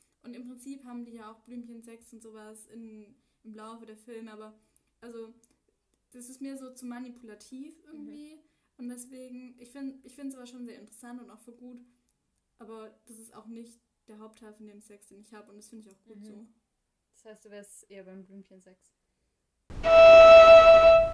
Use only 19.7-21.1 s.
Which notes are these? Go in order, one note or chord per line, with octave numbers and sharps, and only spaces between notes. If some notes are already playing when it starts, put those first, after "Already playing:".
E5